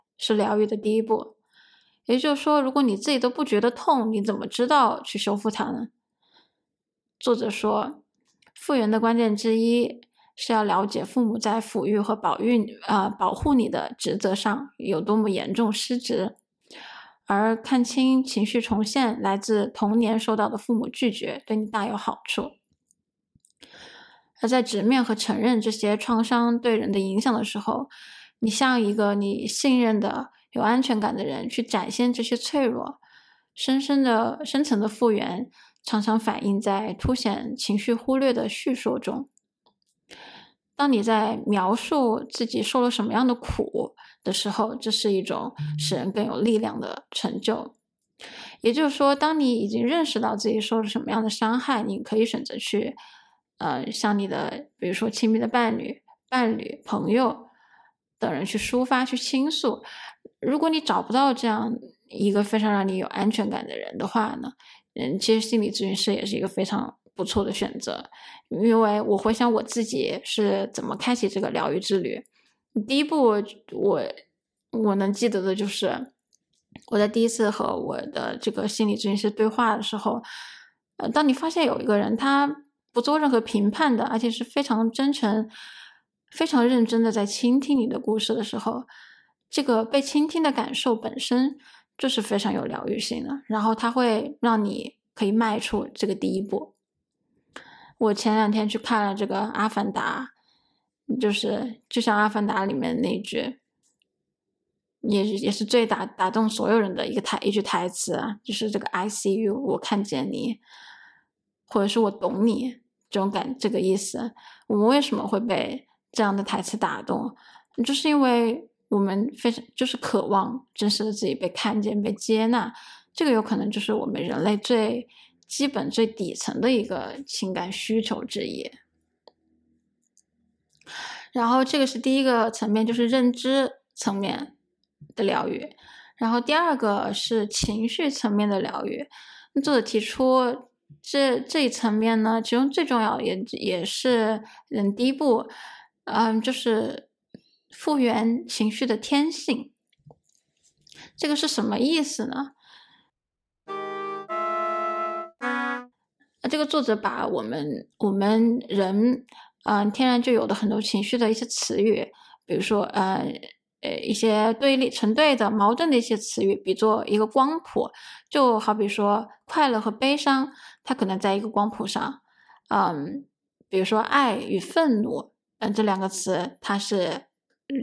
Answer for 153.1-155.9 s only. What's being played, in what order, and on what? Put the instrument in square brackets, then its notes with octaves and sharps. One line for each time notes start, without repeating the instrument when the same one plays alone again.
[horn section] D#3 G#3 G4
[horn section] G#3 A3 F4 [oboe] E5
[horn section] B3 [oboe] C#4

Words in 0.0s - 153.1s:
是疗愈的第一步。也就是说，如果你自己都不觉得痛，你怎么知道去修复它呢？作者说，复原的关键之一。是要了解父母在抚育和保育啊保护你的职责上有多么严重失职，而看清情绪重现来自童年受到的父母拒绝，对你大有好处。而在直面和承认这些创伤对人的影响的时候，你像一个你信任的、有安全感的人去展现这些脆弱，深深的、深层的复原，常常反映在凸显情绪忽略的叙述中。当你在描述自己受了什么样的苦的时候，这是一种使人更有力量的成就。也就是说，当你已经认识到自己受了什么样的伤害，你可以选择去，呃，向你的，比如说亲密的伴侣、伴侣、朋友等人去抒发、去倾诉。如果你找不到这样一个非常让你有安全感的人的话呢，嗯，其实心理咨询师也是一个非常。不错的选择，因为我回想我自己是怎么开启这个疗愈之旅。第一步，我我能记得的就是我在第一次和我的这个心理咨询师对话的时候，呃，当你发现有一个人他不做任何评判的，而且是非常真诚、非常认真的在倾听你的故事的时候，这个被倾听的感受本身就是非常有疗愈性的，然后它会让你可以迈出这个第一步。我前两天去看了这个《阿凡达》，就是就像《阿凡达》里面那句，也是也是最打打动所有人的一个台一句台词啊，就是这个 “I see you”，我看见你，或者是我懂你这种感这个意思。我们为什么会被这样的台词打动？就是因为我们非常就是渴望真实的自己被看见、被接纳，这个有可能就是我们人类最。基本最底层的一个情感需求之一，然后这个是第一个层面，就是认知层面的疗愈，然后第二个是情绪层面的疗愈。作者提出这这一层面呢，其中最重要也也是嗯第一步，嗯就是复原情绪的天性。这个是什么意思呢？